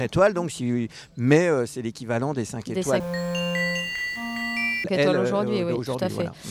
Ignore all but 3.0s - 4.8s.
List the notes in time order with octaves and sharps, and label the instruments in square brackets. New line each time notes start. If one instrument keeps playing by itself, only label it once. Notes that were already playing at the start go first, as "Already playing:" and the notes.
Already playing: [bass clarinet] F3
[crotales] A#6
F7
B6
F7
B6
[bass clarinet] A#3 [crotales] B6
[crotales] B6
D7